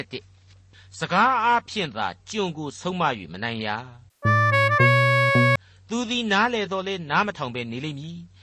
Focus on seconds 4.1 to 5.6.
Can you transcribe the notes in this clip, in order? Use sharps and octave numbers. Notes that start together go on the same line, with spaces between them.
A2 D5
C#5
D5
B2 C#5
B2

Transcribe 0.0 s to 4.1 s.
21စကားအားဖြင့်သာကြုံကိုဆုံးမ၍မနိုင်ရာ